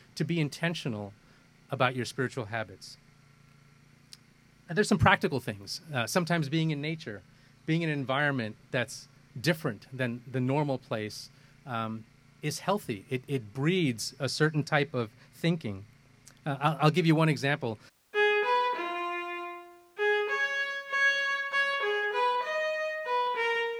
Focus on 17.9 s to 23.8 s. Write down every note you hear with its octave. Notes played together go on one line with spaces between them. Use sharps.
G#4
B4
F4
G#4
C#5
C#5
C#5
G#4
B4
D#5
B4
A#4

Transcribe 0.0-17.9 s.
to be intentional about your spiritual habits. And there's some practical things. Uh, sometimes being in nature, being in an environment that's different than the normal place, um, is healthy. It, it breeds a certain type of thinking. Uh, I'll, I'll, give you one example.